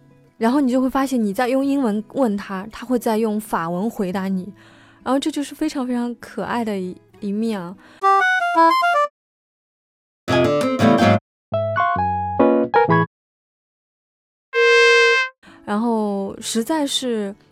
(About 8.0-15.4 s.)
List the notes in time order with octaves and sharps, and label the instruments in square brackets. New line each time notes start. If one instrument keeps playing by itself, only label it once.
[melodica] G4
F#5
F5
E4
C6
F5
D5
[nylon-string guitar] F2 C3 D#5 G#5
D3
C4
C#3 E3 G3 A3 B3
G#2 F#3 A#3 F5 G5
[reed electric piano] G#2 E5
F5 C6 C#6 F#6
F#2 G#5
A#3 C#4 F4 B4 D#5
A#4 B4 G#5
A2 E3 G#4 B5 C#6 G#6
[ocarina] A#4 [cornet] C5